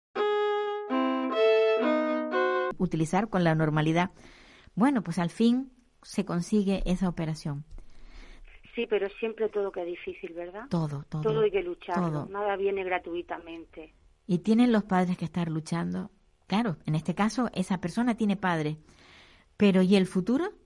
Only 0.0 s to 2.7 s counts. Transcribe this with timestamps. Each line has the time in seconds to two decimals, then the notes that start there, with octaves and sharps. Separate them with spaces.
0.15 G#4
0.89 C4 E4
1.32 A4 E5
1.80 B3 D#4
2.31 F#4 C5